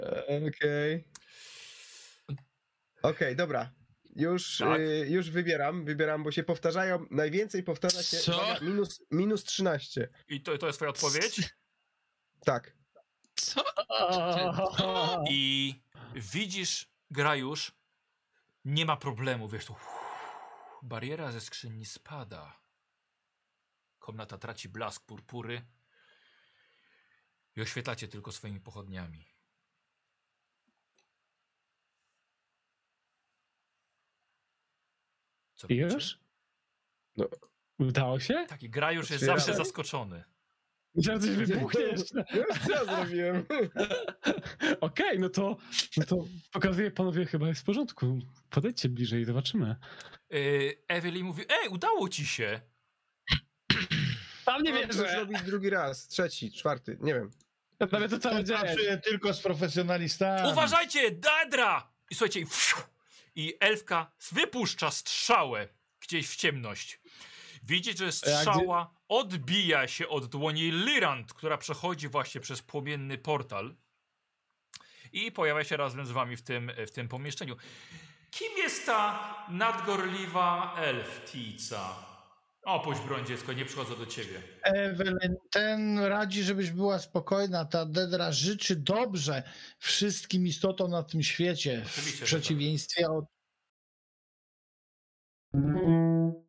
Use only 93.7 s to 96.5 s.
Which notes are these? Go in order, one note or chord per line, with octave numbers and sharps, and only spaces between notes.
C#3
D3
F#3
E3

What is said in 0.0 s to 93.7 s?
E, Okej. Okej, dobra. Już, Tak? y, już wybieram, wybieram, bo się powtarzają. Najwięcej powtarza się Co? uwaga, minus, minus 13. I to, to jest twoja odpowiedź? Tak. Co? I widzisz, gra już, nie ma problemu, wiesz, tu bariera ze skrzyni spada. Komnata traci blask purpury i oświetlacie tylko swoimi pochodniami. Co? Już? No. Udało się? Taki gra już jest Otwieramy. zawsze zaskoczony. Myślałem, że coś wybuchnie jeszcze. Co ja zrobiłem? Okej, no to, no to pokazuję panowie, chyba jest w porządku. Podejdźcie bliżej i zobaczymy. Yy, Evelyn mówi, ej, udało ci się. Tam nie to wierzę. zrobić drugi raz, trzeci, czwarty, nie wiem. Nawet to cały dzień. Pracuję tylko z profesjonalistami. Uważajcie, Dadra! I słuchajcie, i elfka wypuszcza strzałę gdzieś w ciemność. Widzicie, że strzała odbija się od dłoni Lirand, która przechodzi właśnie przez płomienny portal i pojawia się razem z wami w tym, w tym pomieszczeniu. Kim jest ta nadgorliwa elftica? Opuść broń dziecko, nie przychodzę do ciebie. Ewelyn, ten radzi, żebyś była spokojna. Ta Dedra życzy dobrze wszystkim istotom na tym świecie, Oczywiście, w że przeciwieństwie od